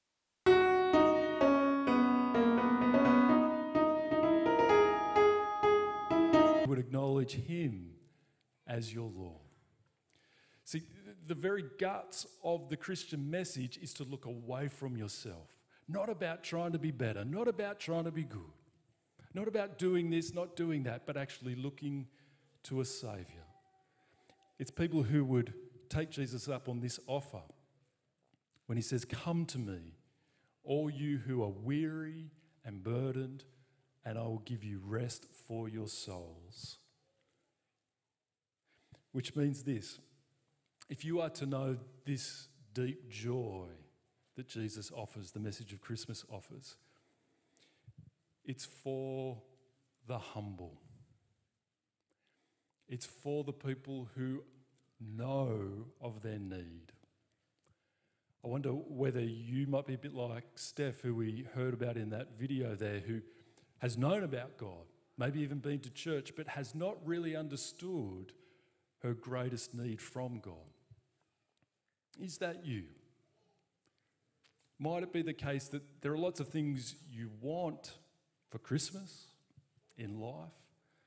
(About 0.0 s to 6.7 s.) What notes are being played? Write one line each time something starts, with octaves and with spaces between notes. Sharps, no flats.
F#4
D#4
C#4
B3
A#3
B3
B3
C#4
B3
D#4
D#4
D#4
E4
A#4
A#4
G#4
G#4
G#4
E4
D#4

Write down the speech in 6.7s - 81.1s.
would acknowledge him as your Lord. See, the very guts of the Christian message is to look away from yourself, not about trying to be better, not about trying to be good not about doing this, not doing that, but actually looking to a Saviour. It's people who would take Jesus up on this offer when he says, Come to me, all you who are weary and burdened, and I will give you rest for your souls. Which means this if you are to know this deep joy that Jesus offers, the message of Christmas offers, it's for the humble. It's for the people who know of their need. I wonder whether you might be a bit like Steph, who we heard about in that video there, who has known about God, maybe even been to church, but has not really understood her greatest need from God. Is that you? Might it be the case that there are lots of things you want for Christmas in life,